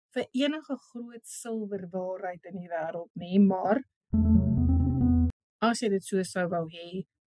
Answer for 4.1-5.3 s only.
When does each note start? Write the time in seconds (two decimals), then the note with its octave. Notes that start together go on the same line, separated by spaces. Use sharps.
4.13 E2 A3
4.25 A3
4.35 C3 F#3
4.47 A3
4.57 E2 B3
4.69 C4
4.79 C3 C4
4.90 C4
5.01 E2 B3